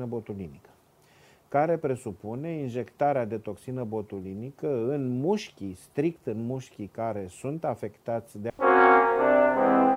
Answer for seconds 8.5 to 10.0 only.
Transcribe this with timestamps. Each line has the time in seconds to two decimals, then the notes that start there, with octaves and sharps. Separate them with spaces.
8.61 A#3 C4 C#4 F#4 A#4
9.18 C3 D4
9.55 E3 G#3 B3 C4